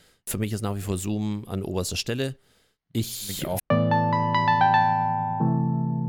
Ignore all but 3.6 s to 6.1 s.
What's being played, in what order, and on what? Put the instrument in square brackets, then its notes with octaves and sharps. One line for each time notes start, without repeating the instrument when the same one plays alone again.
[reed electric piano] A2 E3 B3 D5
A5
B5
B5
A5
G5
A5
C3 E3 A3